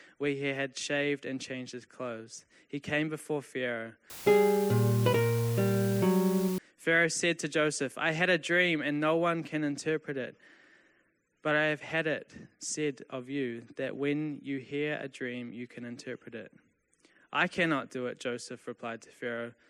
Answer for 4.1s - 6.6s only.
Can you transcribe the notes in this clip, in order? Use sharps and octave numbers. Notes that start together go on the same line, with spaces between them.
G3 G#4
A#2
B4
A#2 A#4
G3
F#3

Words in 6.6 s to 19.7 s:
Pharaoh said to Joseph, I had a dream, and no one can interpret it. But I have had it said of you that when you hear a dream, you can interpret it. I cannot do it, Joseph replied to Pharaoh,